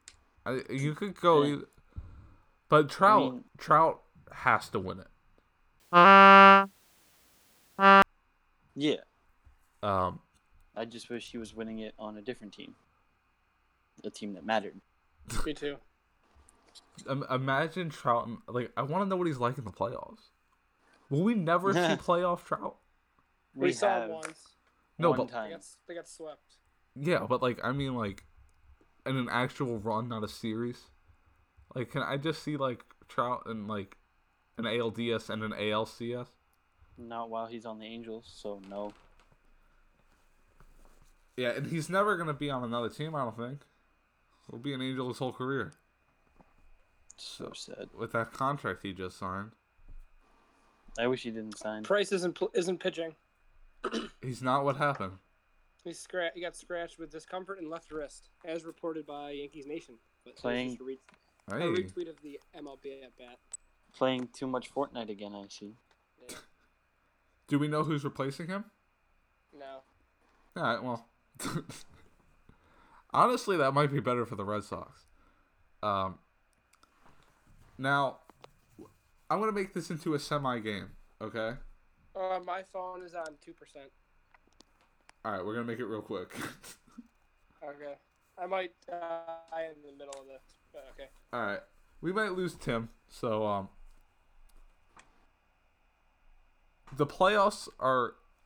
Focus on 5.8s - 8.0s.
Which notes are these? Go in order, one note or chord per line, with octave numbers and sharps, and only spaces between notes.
F3
G3
G3